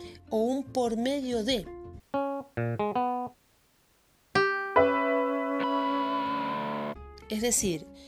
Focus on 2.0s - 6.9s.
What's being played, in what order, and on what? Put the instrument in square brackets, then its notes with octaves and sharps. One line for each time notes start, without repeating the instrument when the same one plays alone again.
[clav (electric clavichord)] C#4
A#2
G#3
B3
[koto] G4
[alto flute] C#4 [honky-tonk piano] B4 E5
[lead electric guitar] D2 B5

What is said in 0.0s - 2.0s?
o un por medio de.